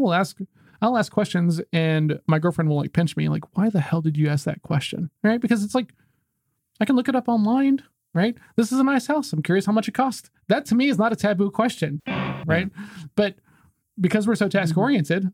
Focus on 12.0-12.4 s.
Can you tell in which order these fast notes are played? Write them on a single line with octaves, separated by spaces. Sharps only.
C4 G3 F#3 C#3